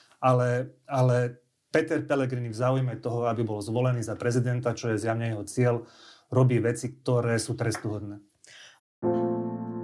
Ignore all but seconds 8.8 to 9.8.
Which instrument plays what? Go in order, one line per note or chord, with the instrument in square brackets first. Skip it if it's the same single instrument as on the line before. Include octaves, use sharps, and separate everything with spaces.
[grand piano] A#2 F3 A3 C4 F4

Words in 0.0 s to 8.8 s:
ale, ale Peter Pellegrini v záujme toho, aby bol zvolený za prezidenta, čo je zjavne jeho cieľ, robí veci, ktoré sú trestuhodné.